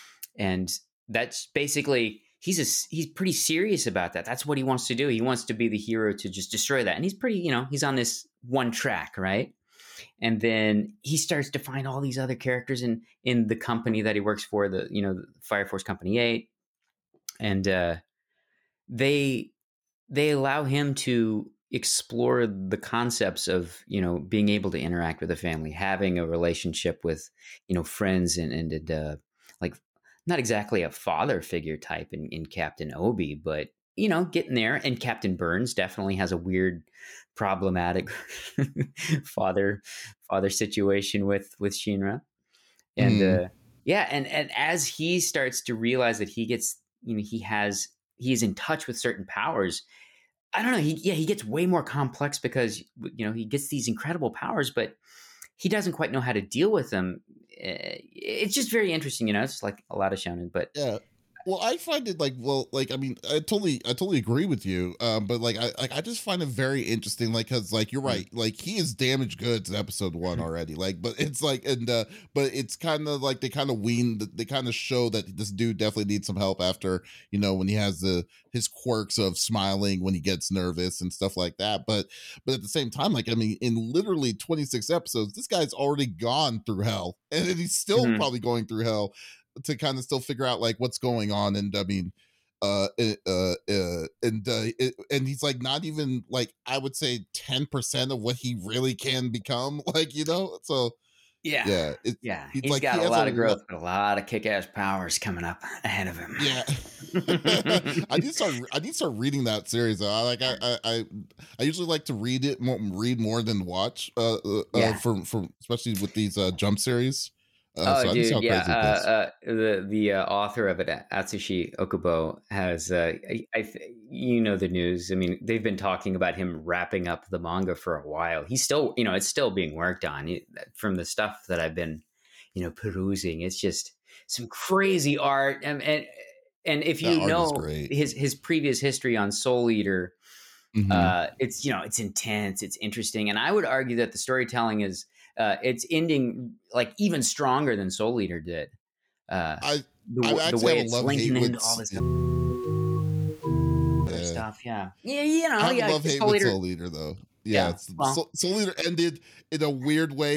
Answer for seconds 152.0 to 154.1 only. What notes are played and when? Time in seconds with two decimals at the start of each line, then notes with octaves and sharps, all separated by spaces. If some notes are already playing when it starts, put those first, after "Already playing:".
Already playing: E2 C3 E3 F#4
152.65 G#2 D#3
153.44 E2 C3 D#3 E4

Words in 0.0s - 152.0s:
And that's basically he's a, he's pretty serious about that. That's what he wants to do. He wants to be the hero to just destroy that. And he's pretty you know he's on this one track right? And then he starts to find all these other characters in in the company that he works for the you know fire force company 8 and uh, they they allow him to explore the concepts of you know being able to interact with a family, having a relationship with you know friends, and and uh, like not exactly a father figure type in, in Captain Obi, but you know, getting there. And Captain Burns definitely has a weird, problematic father father situation with with Shinra, and mm. uh, yeah, and and as he starts to realize that he gets you know he has he is in touch with certain powers. I don't know. He yeah he gets way more complex because you know he gets these incredible powers but he doesn't quite know how to deal with them. Eh, it's just very interesting you know it's like a lot of shonen but yeah well, I find it like well, like I mean, I totally, I totally agree with you. Um, but like, I like, I just find it very interesting, like, cause like you're mm. right, like he is damaged goods in episode one already, like, but it's like, and uh, but it's kind of like they kind of wean, they kind of show that this dude definitely needs some help after you know when he has the his quirks of smiling when he gets nervous and stuff like that. But but at the same time, like I mean, in literally 26 episodes, this guy's already gone through hell, and he's still mm-hmm. probably going through hell to kind of still figure out like what's going on. And I mean, uh, uh, uh, and uh, it, and he's like not even like I would say ten percent of what he really can become. Like you know, so yeah, yeah, it, yeah. he's, he's like, got he a lot of growth, but a lot of kick-ass powers coming up ahead of him. Yeah, I need to start. I need to start reading that series. Though. I like. I, I I usually like to read it more, read more than watch. Uh, uh, uh, yeah. uh from from especially with these uh, jump series. Uh, oh, so dude, yeah. Uh, uh, the the uh, author of it, Atsushi Okubo, has uh, I, I, you know the news. I mean, they've been talking about him wrapping up the manga for a while. He's still, you know, it's still being worked on. From the stuff that I've been, you know, perusing, it's just some crazy art. And and, and if you know his his previous history on Soul Eater, mm-hmm. uh, it's you know it's intense, it's interesting, and I would argue that the storytelling is uh, it's ending like even stronger than Soul Eater did. Uh, I the, I the way it's linking into all this yeah.